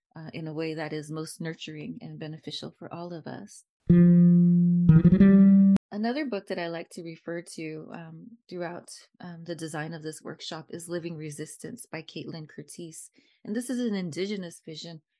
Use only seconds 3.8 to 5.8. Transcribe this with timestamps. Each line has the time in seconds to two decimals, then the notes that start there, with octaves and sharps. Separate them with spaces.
3.90 F3
4.89 D#3
4.96 E3
5.04 F3
5.12 F#3
5.20 G3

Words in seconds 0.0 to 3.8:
uh, in a way that is most nurturing and beneficial for all of us.